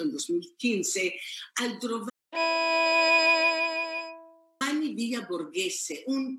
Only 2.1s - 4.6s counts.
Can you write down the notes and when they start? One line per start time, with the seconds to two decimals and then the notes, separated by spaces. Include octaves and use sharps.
2.34 E4 D#7